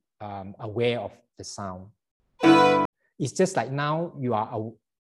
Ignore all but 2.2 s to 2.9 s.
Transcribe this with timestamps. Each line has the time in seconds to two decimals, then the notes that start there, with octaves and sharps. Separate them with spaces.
2.43 G2 D3 B3 E4 B4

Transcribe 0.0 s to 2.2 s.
um, aware of the sound.